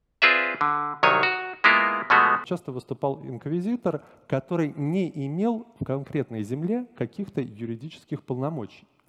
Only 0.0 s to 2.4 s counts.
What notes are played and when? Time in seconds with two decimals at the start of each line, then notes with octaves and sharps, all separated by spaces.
0.22 C4 F4 G#4 B4 D5 E5
0.61 D3
1.03 C2 D#3 F#3 C#5 G#5
1.23 F#4
1.64 G#3 A#3 B3 E4 F4 A#4
2.10 B2 F3 G#3 A3 B3 F#4